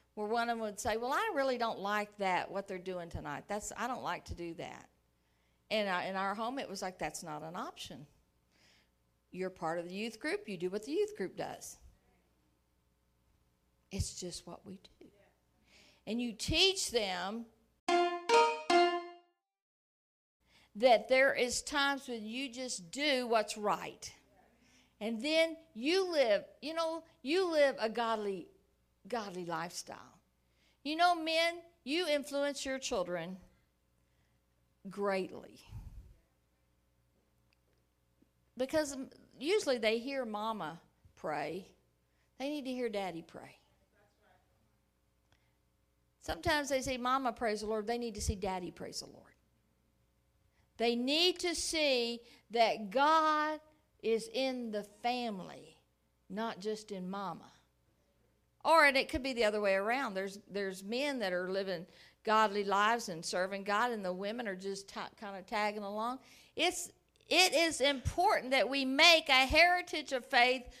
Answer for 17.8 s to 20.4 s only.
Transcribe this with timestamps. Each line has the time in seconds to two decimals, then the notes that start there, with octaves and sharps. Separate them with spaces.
17.88 F4
18.29 A#4 D#5
18.70 F4